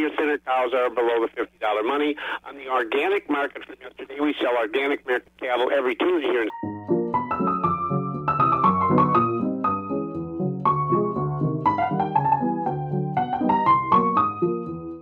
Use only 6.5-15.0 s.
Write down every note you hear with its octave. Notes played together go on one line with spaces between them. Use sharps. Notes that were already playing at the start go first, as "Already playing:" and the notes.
Already playing: A#5
G#2
F3 A#3 D4
B2 B5
E6
F#3 A3 C#4
D#6
F2 D6
C#3 F#3
D2
E6
C3 E3 D#6
D6
F#2 C#6
C6
D3 F#3 B3 D#4
C#6
A#2 D#6
G3 C4 D#4
G2 D#6
E3 G#3 C#4
E2
C#3 F#3
D2 C#6
C3 F3 G#3
D2
C3 D#3
G#2 B5
F5
F#5
D#3 G3
G5
C#3 G#5
A5
G#5
E3 G3 B3
D2 G5
D3 F#3
B2 F#5
G5
G3 B3 D#4
A#5
C2 C6
B2 F#3 A#3 C#6
G#2 D#6
F3 A#3
E2